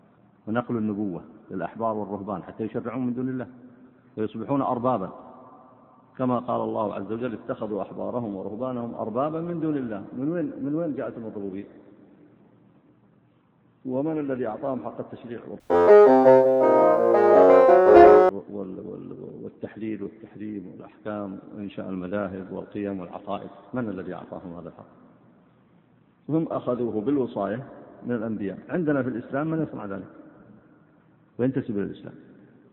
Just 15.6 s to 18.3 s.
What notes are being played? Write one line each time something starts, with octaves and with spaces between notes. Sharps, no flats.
F2
G#3
C3
C3
C3
A#2 D#4
F3
A#2
G#3
F#2
C4
F#3 F4
G#2
F4
F#3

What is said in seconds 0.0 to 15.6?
ونقل النبوة للأحبار والرهبان حتى يشرعون من دون الله ويصبحون أربابا. كما قال الله عز وجل اتخذوا أحبارهم ورهبانهم أربابا من دون الله. من وين, من وين جاءتهم الربوبية ومن الذي أعطاهم حق التشريع